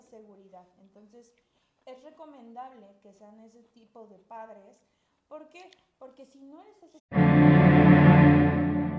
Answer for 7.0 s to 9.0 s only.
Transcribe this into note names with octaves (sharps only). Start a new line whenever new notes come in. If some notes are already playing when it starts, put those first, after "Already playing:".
F2 D3 F3 F#3 A3 D4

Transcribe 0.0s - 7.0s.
seguridad. Entonces, es recomendable que sean ese tipo de padres. ¿Por qué? Porque si no eres ese